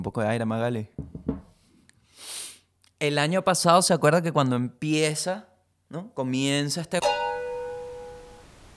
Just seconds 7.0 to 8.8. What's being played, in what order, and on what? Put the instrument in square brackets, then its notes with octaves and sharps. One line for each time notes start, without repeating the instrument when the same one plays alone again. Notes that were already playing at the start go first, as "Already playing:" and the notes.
[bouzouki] B4 D5 G#5 A#5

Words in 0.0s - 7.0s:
poco de aire, Magali. El año pasado, ¿se acuerda que cuando empieza, ¿no? Comienza este